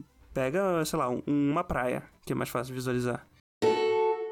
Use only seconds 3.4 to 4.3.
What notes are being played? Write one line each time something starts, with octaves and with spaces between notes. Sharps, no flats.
F#4 A4